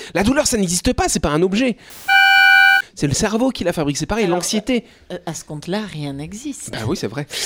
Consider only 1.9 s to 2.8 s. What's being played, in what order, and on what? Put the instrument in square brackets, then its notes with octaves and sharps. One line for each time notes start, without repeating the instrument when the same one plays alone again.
[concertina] G5 F#6